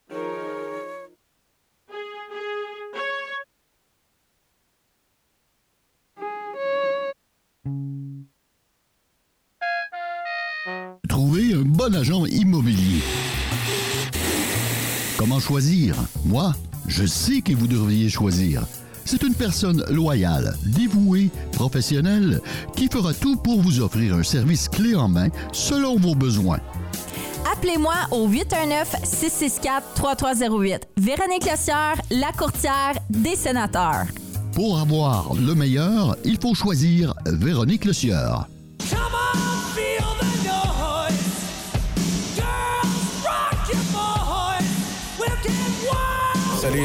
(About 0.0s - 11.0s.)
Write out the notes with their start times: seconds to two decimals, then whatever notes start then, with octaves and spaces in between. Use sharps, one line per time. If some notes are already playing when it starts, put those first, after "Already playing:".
0.11 D#3 F3 D#4 G#4 A#4 C#5
1.92 G#4
2.32 G#4
2.95 C#5
6.19 G#4
6.57 C#5
7.66 C#3
9.62 F5 G#5
9.93 F4 F5
10.26 D#5
10.66 F#3